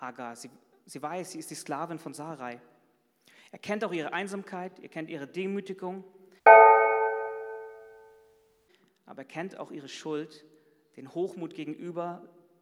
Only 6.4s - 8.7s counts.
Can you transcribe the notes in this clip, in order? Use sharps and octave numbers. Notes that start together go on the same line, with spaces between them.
A4 C#5 E5 G5 A5